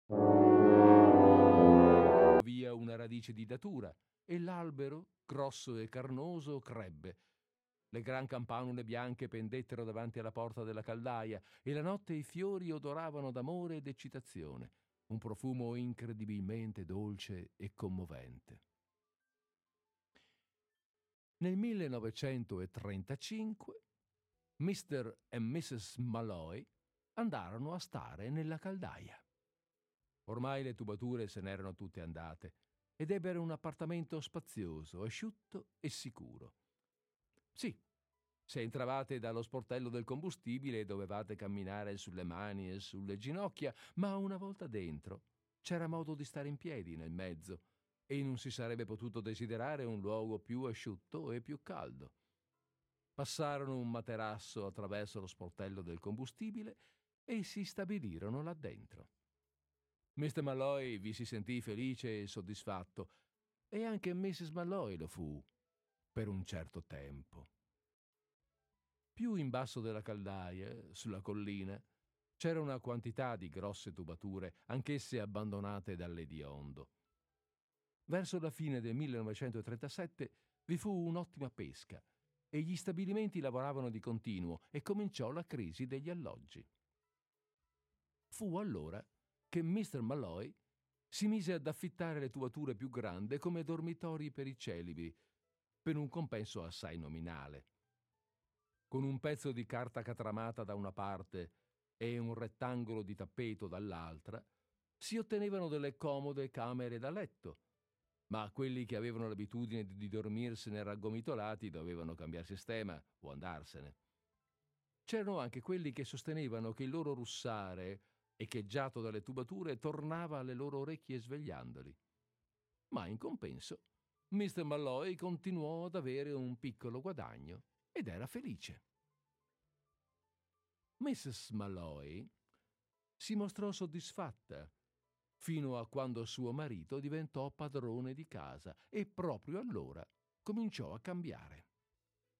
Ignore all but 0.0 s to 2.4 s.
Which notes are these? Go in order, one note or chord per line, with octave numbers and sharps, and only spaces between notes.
G#2 F#3 A3 D4 F#4
G#2
G2 C3 F3 G#3 B3
F2
E2 F#3 B3 D#4 G4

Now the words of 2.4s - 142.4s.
via una radice di datura e l'albero, grosso e carnoso, crebbe le gran campanule bianche pendettero davanti alla porta della caldaia e la notte i fiori odoravano d'amore ed eccitazione, un profumo incredibilmente dolce e commovente. Nel 1935 Mr. e Mrs. Malloy andarono a stare nella caldaia. Ormai le tubature se n'erano tutte andate ed ebbero un appartamento spazioso, asciutto e sicuro. Sì, se entravate dallo sportello del combustibile dovevate camminare sulle mani e sulle ginocchia, ma una volta dentro c'era modo di stare in piedi nel mezzo e non si sarebbe potuto desiderare un luogo più asciutto e più caldo. Passarono un materasso attraverso lo sportello del combustibile e si stabilirono là dentro. Mr. Malloy vi si sentì felice e soddisfatto, e anche Mrs. Malloy lo fu per un certo tempo. Più in basso della caldaia, sulla collina, c'era una quantità di grosse tubature, anch'esse abbandonate dall'ediondo. Verso la fine del 1937 vi fu un'ottima pesca e gli stabilimenti lavoravano di continuo e cominciò la crisi degli alloggi. Fu allora che Mr. Malloy si mise ad affittare le tubature più grandi come dormitori per i celibi, per un compenso assai nominale. Con un pezzo di carta catramata da una parte e un rettangolo di tappeto dall'altra, si ottenevano delle comode camere da letto, ma quelli che avevano l'abitudine di dormirsene raggomitolati dovevano cambiare sistema o andarsene. C'erano anche quelli che sostenevano che il loro russare, echeggiato dalle tubature, tornava alle loro orecchie svegliandoli. Ma in compenso Mr. Malloy continuò ad avere un piccolo guadagno ed era felice. Mrs. Malloy si mostrò soddisfatta fino a quando suo marito diventò padrone di casa e proprio allora cominciò a cambiare.